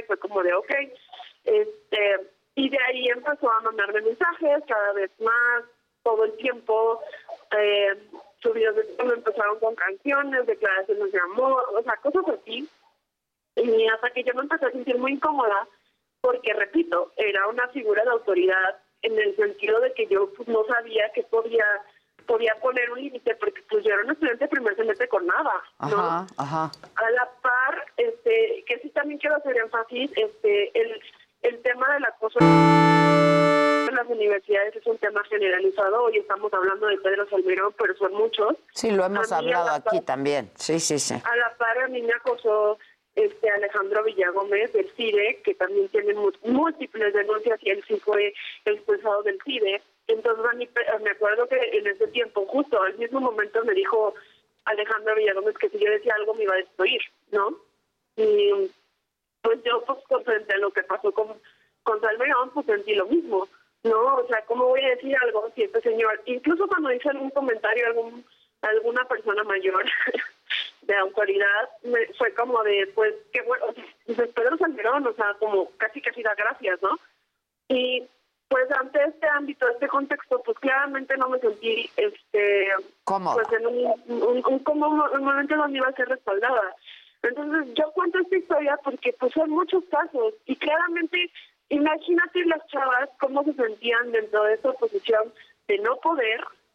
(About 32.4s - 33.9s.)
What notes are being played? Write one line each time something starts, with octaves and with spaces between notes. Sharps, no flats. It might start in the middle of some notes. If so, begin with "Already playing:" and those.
Already playing: E3 D4 A4 D5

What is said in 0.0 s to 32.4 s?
fue como de, ok, este, y de ahí empezó a mandarme mensajes cada vez más, todo el tiempo, eh, sus videos de me empezaron con canciones, declaraciones de amor, o sea, cosas así, y hasta que yo me empecé a sentir muy incómoda, porque repito, era una figura de autoridad en el sentido de que yo pues, no sabía que podía podía poner un límite porque pues yo era un estudiante de primer semestre con nada, ¿no? Ajá, A la par, este, que sí también quiero hacer énfasis, este, el, el tema del acoso